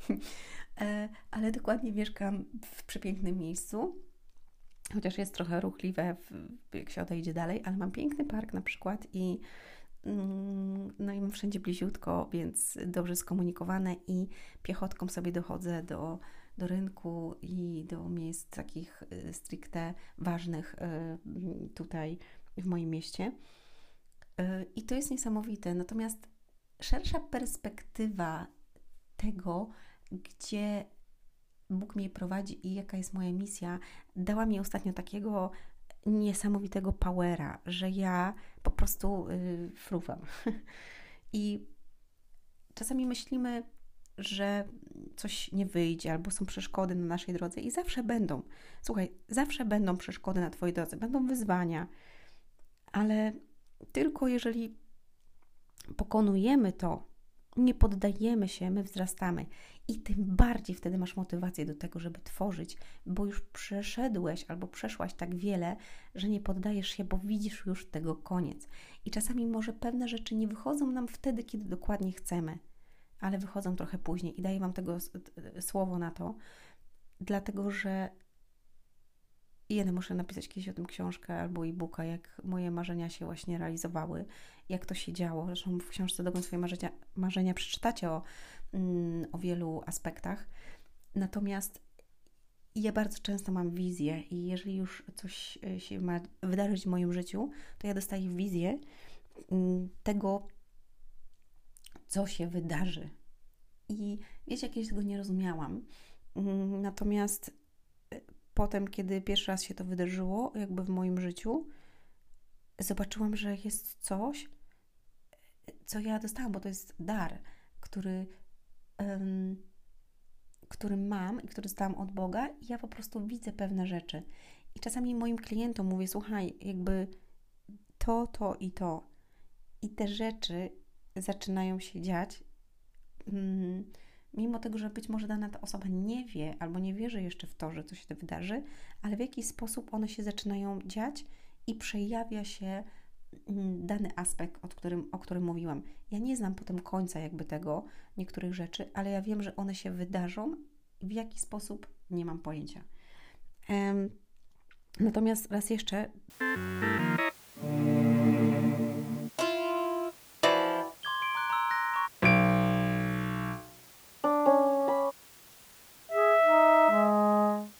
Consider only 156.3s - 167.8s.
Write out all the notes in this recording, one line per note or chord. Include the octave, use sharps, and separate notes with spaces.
C4 A4
F#2
G2 A3 E4 A#4
D#3 F3 A#3
E4 C#5 D#5 A#5
A#2 D3
E4 F4
E3 F3 E4 F#4 D5
C6 D6 G#6 G7
C6 D7
A#5 D6 F#6
A#5 C6 E6
F#6 A#6
A#5 C#6
B1 D7
D4
C#4
B5
G#4 E5
D#4
G#3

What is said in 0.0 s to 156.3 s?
E, ale dokładnie mieszkam w przepięknym miejscu. Chociaż jest trochę ruchliwe, jak się odejdzie dalej, ale mam piękny park na przykład i mm, no i mam wszędzie bliziutko, więc dobrze skomunikowane i piechotką sobie dochodzę do do rynku i do miejsc takich y, stricte ważnych y, tutaj w moim mieście. Y, I to jest niesamowite. Natomiast szersza perspektywa tego, gdzie Bóg mnie prowadzi i jaka jest moja misja, dała mi ostatnio takiego niesamowitego powera, że ja po prostu fruwam. I czasami myślimy, że coś nie wyjdzie, albo są przeszkody na naszej drodze i zawsze będą. Słuchaj, zawsze będą przeszkody na Twojej drodze, będą wyzwania, ale tylko jeżeli pokonujemy to, nie poddajemy się, my wzrastamy. I tym bardziej wtedy masz motywację do tego, żeby tworzyć, bo już przeszedłeś albo przeszłaś tak wiele, że nie poddajesz się, bo widzisz już tego koniec. I czasami może pewne rzeczy nie wychodzą nam wtedy, kiedy dokładnie chcemy, ale wychodzą trochę później. I daję Wam tego słowo na to, dlatego że jeden muszę napisać kiedyś o tym książkę albo e-booka, jak moje marzenia się właśnie realizowały, jak to się działo. Zresztą w książce Dogon swoje marzenia, marzenia przeczytacie o, mm, o wielu aspektach. Natomiast ja bardzo często mam wizję i jeżeli już coś e, się ma wydarzyć w moim życiu, to ja dostaję wizję mm, tego, co się wydarzy. I wiecie, jakieś tego nie rozumiałam. Mm, natomiast potem, kiedy pierwszy raz się to wydarzyło, jakby w moim życiu, zobaczyłam, że jest coś, co ja dostałam, bo to jest dar, który, um, który mam i który dostałam od Boga, i ja po prostu widzę pewne rzeczy. I czasami moim klientom mówię: Słuchaj, jakby to, to i to. I te rzeczy zaczynają się dziać. Um, mimo tego, że być może dana ta osoba nie wie albo nie wierzy jeszcze w to, że coś się wydarzy, ale w jakiś sposób one się zaczynają dziać i przejawia się mm, dany aspekt, o którym, o którym mówiłam. Ja nie znam potem końca jakby tego, niektórych rzeczy, ale ja wiem, że one się wydarzą i w jaki sposób nie mam pojęcia. Natomiast raz jeszcze